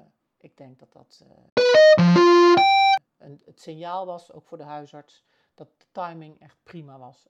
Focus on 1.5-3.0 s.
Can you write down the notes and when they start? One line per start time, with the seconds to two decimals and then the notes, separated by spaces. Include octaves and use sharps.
1.58 B4
1.75 D#5
1.98 F3
2.16 F4
2.58 G5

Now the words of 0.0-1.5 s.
ik denk dat dat uh,